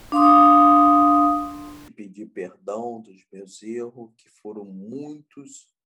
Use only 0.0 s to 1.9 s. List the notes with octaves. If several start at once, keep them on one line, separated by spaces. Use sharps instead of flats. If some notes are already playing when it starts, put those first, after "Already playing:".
D4 F5 C6 D#6